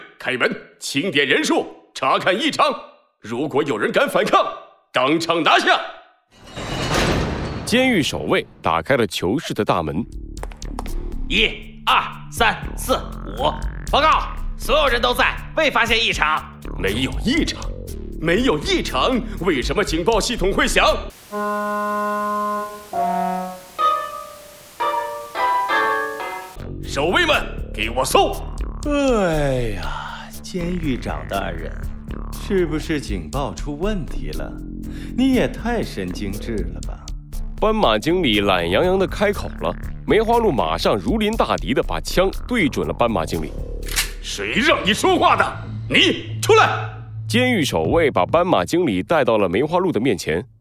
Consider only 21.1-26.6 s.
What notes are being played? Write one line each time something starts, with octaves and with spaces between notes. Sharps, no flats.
G#3
F#3 F5
D5 D#5
A#4 D5
A3 G4 B5
D4 G4 A4 C#5
F#3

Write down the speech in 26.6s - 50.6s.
守卫们，给我搜！哎呀，监狱长大人，是不是警报出问题了？你也太神经质了吧！斑马经理懒洋洋的开口了，梅花鹿马上如临大敌的把枪对准了斑马经理。谁让你说话的？你出来！监狱守卫把斑马经理带到了梅花鹿的面前，